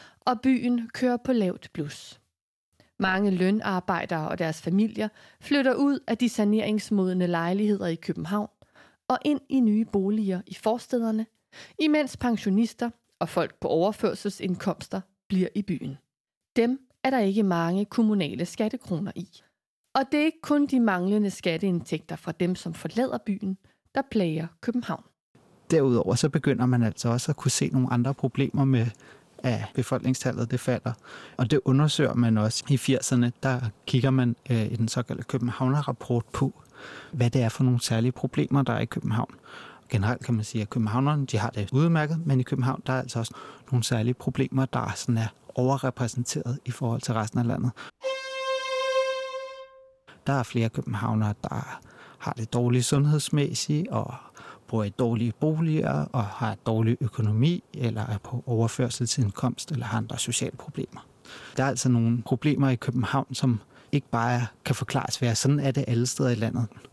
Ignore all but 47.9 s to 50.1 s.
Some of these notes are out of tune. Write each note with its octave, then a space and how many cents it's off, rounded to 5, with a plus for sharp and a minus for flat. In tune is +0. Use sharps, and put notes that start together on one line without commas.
C5 +15